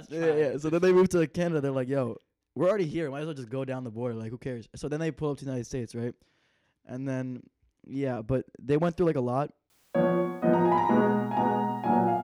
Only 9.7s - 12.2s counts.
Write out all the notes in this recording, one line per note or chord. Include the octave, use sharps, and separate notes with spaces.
F3 B3 C#5
F3 B3 D#5
A#5
G#5
B5
A#5
B2 G#3 B3
G#5
B2 G#3 B3 A#5
A#2 F#3 B3 G#5
F5